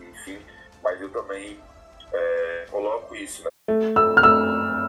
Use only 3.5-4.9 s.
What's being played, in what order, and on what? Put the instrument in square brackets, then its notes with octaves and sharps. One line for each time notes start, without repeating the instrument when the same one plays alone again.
[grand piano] A3
[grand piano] A3 [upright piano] E6
[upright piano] F6
[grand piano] A3 [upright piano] E6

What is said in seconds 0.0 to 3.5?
Enfim, mas eu também é, coloco isso, né?